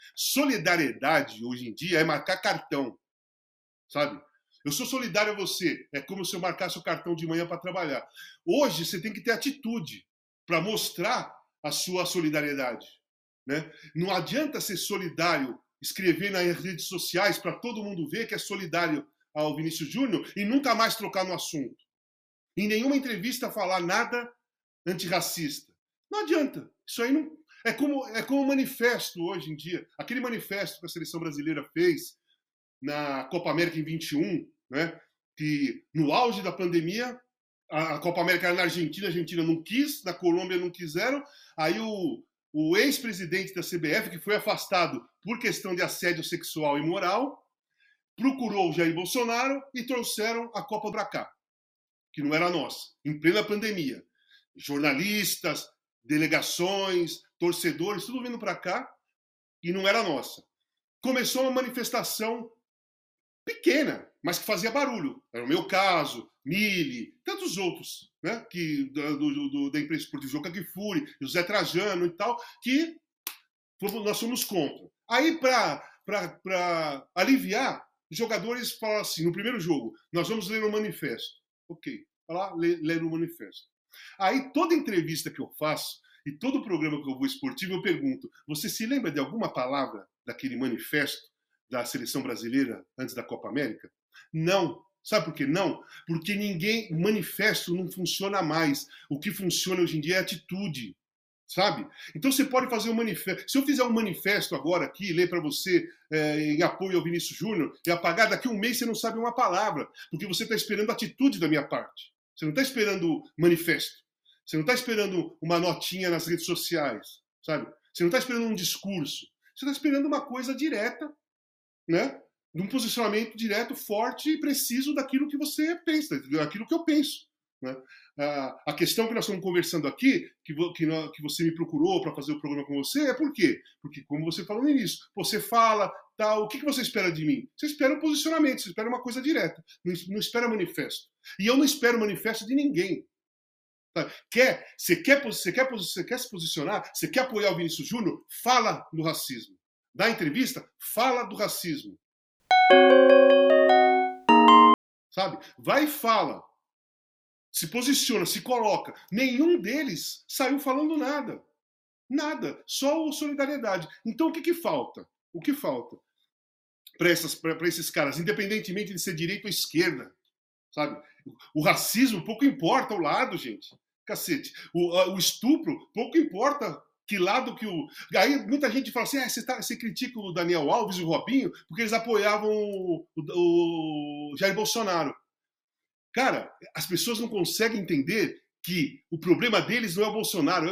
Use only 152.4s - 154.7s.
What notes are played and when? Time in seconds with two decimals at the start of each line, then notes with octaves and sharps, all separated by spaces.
152.51 F#5
152.70 C4 F#4 C#5
152.90 C5
153.10 C#5
153.30 C#5
153.50 D#5
153.69 F#5
154.29 A#3 D#4 G#4 A#5
154.48 C6